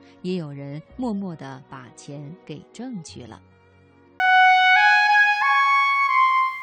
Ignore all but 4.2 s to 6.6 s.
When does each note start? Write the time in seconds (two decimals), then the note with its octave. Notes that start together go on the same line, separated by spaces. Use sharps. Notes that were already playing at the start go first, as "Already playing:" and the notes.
Already playing: F#5
4.76 G#5
5.09 G#5
5.42 C#6
6.08 C6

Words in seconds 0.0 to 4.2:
也有人默默地把钱给挣去了。